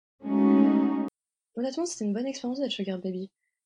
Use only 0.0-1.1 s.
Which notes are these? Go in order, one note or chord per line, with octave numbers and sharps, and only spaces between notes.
G#3 A3 C#4 D#4 F#4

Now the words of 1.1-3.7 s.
Honnêtement, c'était une bonne expérience d'être sugar baby.